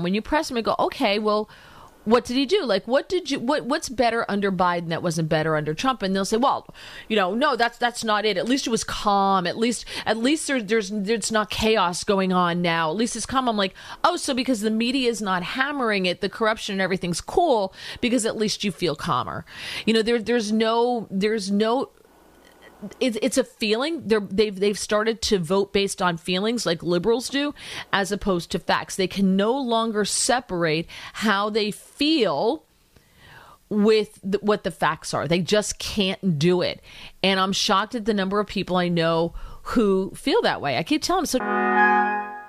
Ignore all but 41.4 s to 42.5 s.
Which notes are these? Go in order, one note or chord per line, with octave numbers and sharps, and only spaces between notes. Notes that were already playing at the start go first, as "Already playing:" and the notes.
Already playing: G#3 B3 F#4
G#5